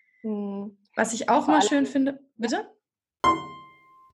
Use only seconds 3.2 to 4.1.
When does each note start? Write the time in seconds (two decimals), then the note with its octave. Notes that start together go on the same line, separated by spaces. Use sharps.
3.24 C6